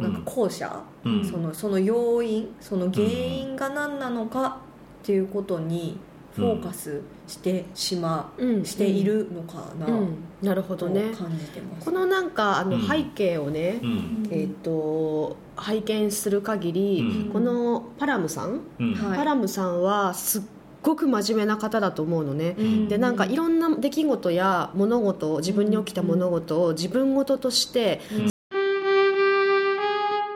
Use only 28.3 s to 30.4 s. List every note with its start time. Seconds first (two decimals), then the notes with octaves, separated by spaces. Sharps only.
28.53 G4
28.84 G4
29.16 G4
29.80 G#4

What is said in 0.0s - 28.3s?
なんか後者、うん。そのその要因その原因が何なのかっていうことにフォーカスしてしまう、うん。しているのかな、うん。なるほとどね。感じてます。このなんかあのうん。背景をね、うん。えー、と拝見する限り、うん。このパラムさん、パラムさんはすっごく真面目な方だと思うのね、うん。でなんかいろんな出来事や物事を自分に起きた物事を自分事としてうん。